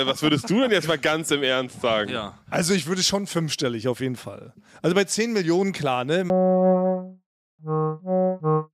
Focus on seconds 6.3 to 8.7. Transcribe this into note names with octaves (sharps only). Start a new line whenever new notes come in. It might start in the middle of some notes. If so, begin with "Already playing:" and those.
Already playing: F#3
D#3
F#3
D#3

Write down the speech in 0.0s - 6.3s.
Äh, was würdest du denn jetzt mal ganz im Ernst sagen? ja. Also ich würde schon fünfstellig auf jeden Fall. Also bei 10 Millionen klar, ne?